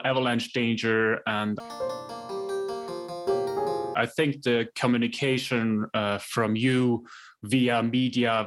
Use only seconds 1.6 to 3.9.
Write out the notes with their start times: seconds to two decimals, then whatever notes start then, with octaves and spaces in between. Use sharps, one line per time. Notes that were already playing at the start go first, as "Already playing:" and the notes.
Already playing: A#3
1.70 D4
1.80 C5
1.90 D4
2.09 A#3
2.29 G3
2.49 G4
2.69 A#3
2.88 F3
3.09 F3
3.27 A#3 G4
3.47 A#4
3.57 G#4
3.67 F3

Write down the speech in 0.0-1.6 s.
avalanche danger, and